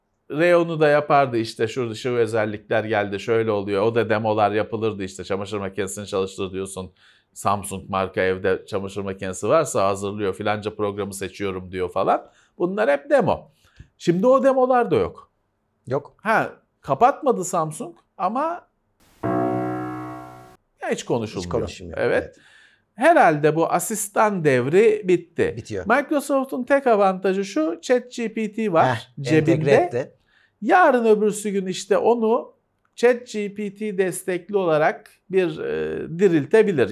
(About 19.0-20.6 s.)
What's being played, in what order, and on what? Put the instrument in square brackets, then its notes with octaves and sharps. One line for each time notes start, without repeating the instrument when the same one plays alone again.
[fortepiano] B1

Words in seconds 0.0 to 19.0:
Reyonu da yapardı işte şu, şu özellikler geldi şöyle oluyor. O da demolar yapılırdı işte çamaşır makinesini çalıştır diyorsun. Samsung marka evde çamaşır makinesi varsa hazırlıyor filanca programı seçiyorum diyor falan. Bunlar hep demo. Şimdi o demolar da yok. Yok. Ha kapatmadı Samsung ama